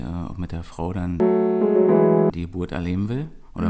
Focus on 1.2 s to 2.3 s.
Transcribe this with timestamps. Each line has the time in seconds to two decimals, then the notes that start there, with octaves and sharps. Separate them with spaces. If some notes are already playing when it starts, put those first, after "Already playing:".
Already playing: F#3 A3
1.61 G#3
1.75 F#3
1.88 E3 G#3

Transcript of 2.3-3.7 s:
die Geburt erleben will oder